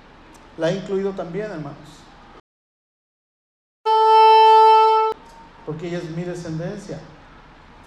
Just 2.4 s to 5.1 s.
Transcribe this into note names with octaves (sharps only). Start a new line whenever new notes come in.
A4